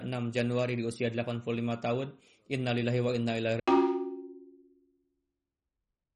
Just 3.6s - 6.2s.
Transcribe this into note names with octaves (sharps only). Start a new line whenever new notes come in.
C#4 F4 F#4 G5 A#5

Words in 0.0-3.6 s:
6 Januari di usia 85 tahun. Innalillahi wa inna ilaihi